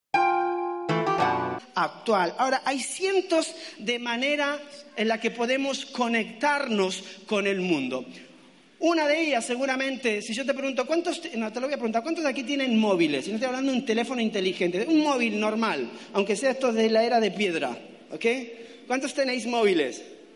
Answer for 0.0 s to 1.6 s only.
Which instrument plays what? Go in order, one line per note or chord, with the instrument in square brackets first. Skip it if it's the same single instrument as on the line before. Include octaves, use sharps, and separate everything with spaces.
[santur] F4 G#5 [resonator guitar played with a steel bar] G5
[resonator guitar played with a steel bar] E3 A3
G4
[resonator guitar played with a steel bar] F#2 B2 F#5 [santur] D4